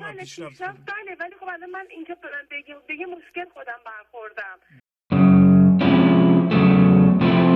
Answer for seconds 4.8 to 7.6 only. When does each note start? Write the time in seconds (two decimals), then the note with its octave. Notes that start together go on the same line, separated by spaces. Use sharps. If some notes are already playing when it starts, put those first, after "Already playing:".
5.12 F#2 C#3
5.81 C3 F3 G#3 C#4 E4
6.51 E2 C#3 F#3 A3
7.21 C3 F3 A3 C4 E4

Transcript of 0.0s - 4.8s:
و بله، پیشرفت خب الان من اینجا بگم به مشکل خودم برخوردم.